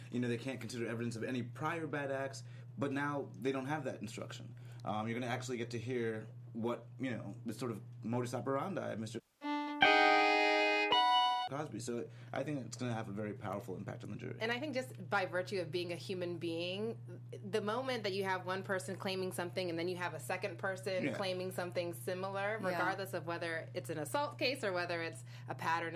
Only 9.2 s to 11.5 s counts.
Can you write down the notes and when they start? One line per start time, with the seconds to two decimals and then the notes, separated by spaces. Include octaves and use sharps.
9.42 D4
9.82 D#4 G#4 D#5 F#5 G5
10.92 F#5 B5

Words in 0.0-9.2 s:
you know they can't consider evidence of any prior bad acts. But now they don't have that instruction. Um, you're going to actually get to hear what you know the sort of modus operandi of Mr.